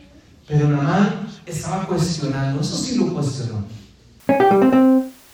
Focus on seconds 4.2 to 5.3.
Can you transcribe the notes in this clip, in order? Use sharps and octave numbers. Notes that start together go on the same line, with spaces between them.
C#4
G4
G3
C4
C4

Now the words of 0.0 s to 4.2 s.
Pero Namán estaba cuestionando, eso sí lo cuestionó.